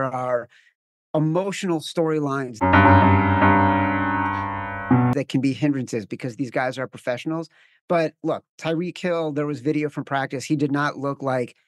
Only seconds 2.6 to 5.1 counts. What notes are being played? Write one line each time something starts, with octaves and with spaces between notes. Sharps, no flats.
F#2
G2
F#2
G2
G2
B2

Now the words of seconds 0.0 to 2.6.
are emotional storylines